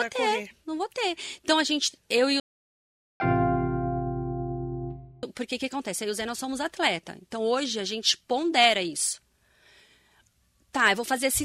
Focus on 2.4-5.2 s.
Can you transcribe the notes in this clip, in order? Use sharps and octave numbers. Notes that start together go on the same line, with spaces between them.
A1 C3 F4 F5 G5